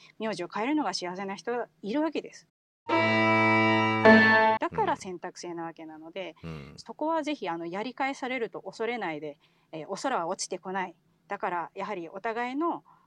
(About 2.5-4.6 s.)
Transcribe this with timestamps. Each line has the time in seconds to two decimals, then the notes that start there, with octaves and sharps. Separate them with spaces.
2.89 A2 E4 A#5
4.05 A3 A5